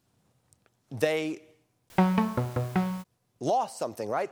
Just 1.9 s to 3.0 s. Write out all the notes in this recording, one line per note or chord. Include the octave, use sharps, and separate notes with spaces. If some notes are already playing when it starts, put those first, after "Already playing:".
F#3
A3
B2
B2
F#3